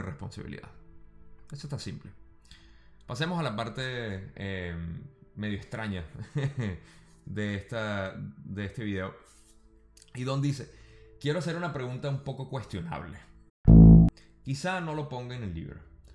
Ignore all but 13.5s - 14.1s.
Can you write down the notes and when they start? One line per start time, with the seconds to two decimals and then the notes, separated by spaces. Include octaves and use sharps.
13.68 A1